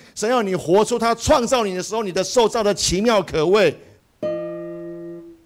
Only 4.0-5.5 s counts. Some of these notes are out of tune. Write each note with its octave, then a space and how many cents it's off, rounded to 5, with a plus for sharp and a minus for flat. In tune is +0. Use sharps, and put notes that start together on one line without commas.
F3 -45 D#5 -30